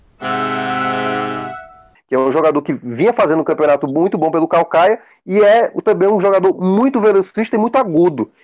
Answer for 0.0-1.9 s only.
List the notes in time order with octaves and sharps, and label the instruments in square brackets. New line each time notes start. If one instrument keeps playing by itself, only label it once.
[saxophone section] G#2 C3 [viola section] E5 F#5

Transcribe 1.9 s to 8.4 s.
Que é um jogador que vinha fazendo um campeonato muito bom pelo Calcaia e é também um jogador muito velocista e muito agudo.